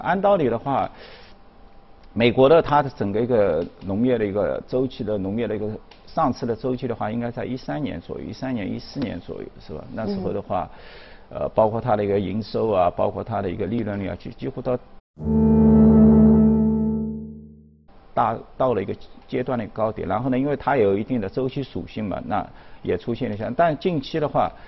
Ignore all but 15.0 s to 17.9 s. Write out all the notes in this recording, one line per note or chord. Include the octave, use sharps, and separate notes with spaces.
D#2 A3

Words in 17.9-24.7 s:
大到了一个阶段的高点，然后呢，因为它有一定的周期属性嘛，那也出现了像，但近期的话，